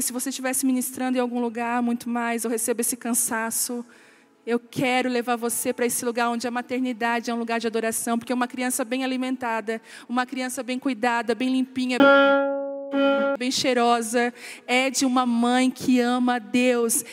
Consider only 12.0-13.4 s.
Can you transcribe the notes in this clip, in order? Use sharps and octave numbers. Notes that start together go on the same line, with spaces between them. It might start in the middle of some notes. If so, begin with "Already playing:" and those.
Already playing: C#4
C#4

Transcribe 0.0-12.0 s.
se você estivesse ministrando em algum lugar, muito mais. Eu recebo esse cansaço, eu quero levar você para esse lugar onde a maternidade é um lugar de adoração, porque uma criança bem alimentada, uma criança bem cuidada, bem limpinha,